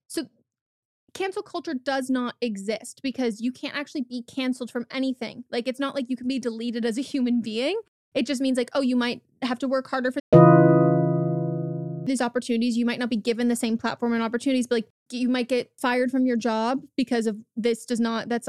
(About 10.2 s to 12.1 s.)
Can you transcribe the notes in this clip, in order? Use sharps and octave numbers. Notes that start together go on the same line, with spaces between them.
C#3 E3 F4 B4 D#5